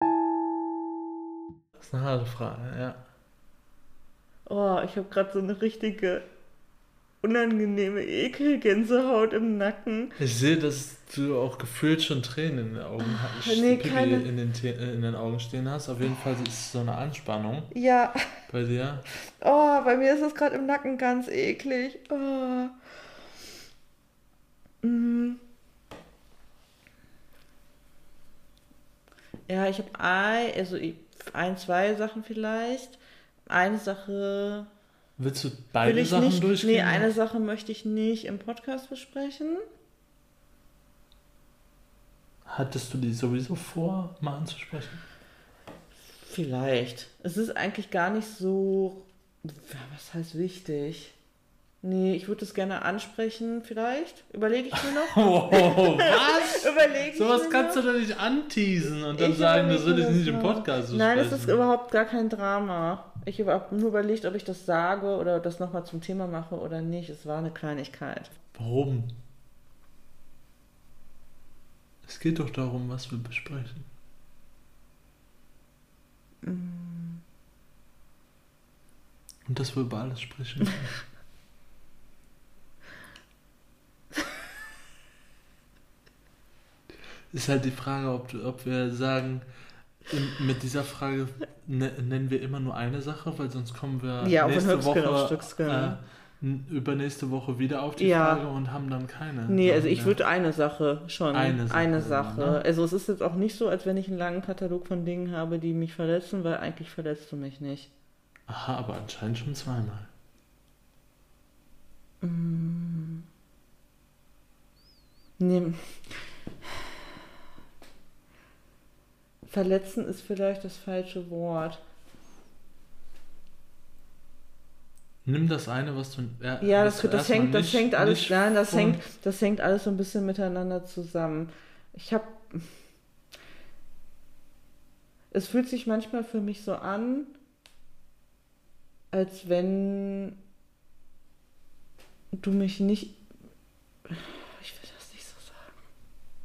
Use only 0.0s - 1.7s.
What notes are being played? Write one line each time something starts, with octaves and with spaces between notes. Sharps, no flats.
E4 G#5 A5